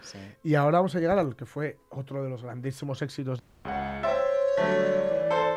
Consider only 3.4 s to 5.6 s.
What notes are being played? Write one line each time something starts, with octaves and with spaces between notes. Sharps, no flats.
C#2 C#3 F#5
C5 C#5 E5 G5 C6 A6
D3 F#3 G3 A3
D5
E3
A4 C5